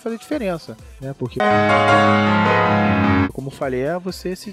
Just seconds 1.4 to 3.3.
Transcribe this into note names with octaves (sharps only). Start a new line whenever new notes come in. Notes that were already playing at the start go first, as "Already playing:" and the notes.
Already playing: G#3 D#5 F#5
G#2
G#3 C#5 F5
G#2 C#5 F5
G#3
F3
G#3 B4 D#5
G#2
F#2
F#2